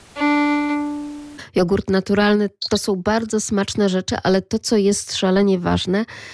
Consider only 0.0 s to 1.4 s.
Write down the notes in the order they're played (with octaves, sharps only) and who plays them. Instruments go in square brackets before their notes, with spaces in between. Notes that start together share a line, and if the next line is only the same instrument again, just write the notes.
[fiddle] D4